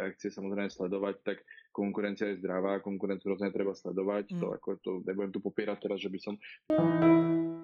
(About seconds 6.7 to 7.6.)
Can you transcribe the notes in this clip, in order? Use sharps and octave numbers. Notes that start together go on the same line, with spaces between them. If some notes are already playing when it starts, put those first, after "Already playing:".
Already playing: D#4
E3
E4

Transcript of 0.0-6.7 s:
akcie samozrejme sledovať, tak konkurencia je zdravá, konkurenciu rozhodne treba sledovať. Mm. To, ako to, nebudem tu popierať teraz, že by som tu